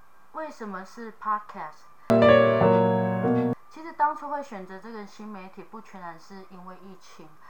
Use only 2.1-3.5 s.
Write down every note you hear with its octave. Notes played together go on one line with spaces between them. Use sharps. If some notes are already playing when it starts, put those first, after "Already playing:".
Already playing: A#2 G3 A#3 E5
D5
C#5
A#2 F#3 A#3
B2 A#3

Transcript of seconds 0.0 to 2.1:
为什么是 Podcast？